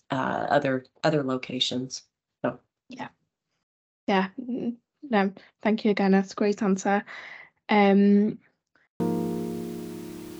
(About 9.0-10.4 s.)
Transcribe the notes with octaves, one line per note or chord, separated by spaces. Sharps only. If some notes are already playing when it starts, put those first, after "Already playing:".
Already playing: G#2 F3 A#3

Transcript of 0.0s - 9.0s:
uh, other other locations. So yeah, yeah. No, thank you again. That's a great answer. Um,